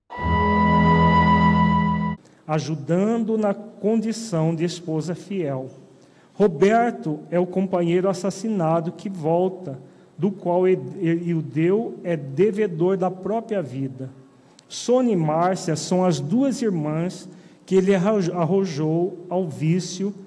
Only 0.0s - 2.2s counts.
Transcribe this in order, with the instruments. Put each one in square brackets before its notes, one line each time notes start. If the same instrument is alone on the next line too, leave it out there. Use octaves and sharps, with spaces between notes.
[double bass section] E2 G#3 [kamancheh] B5